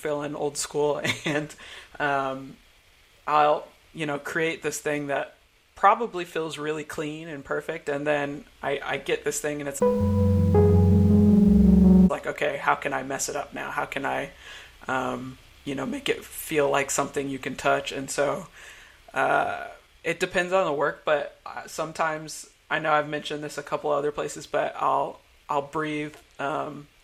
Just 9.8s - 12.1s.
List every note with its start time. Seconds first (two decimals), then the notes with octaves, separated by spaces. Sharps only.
9.81 G#3 B4
10.00 F#2
10.18 F#2
10.37 E3
10.55 F#2 G#4
10.73 F#2
10.92 G#3
11.11 G#3
11.29 F#3
11.47 C#2
11.66 F#3
11.84 F#3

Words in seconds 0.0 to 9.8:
feeling old school, and um, I'll, you know, create this thing that probably feels really clean and perfect, and then I, I get this thing and it's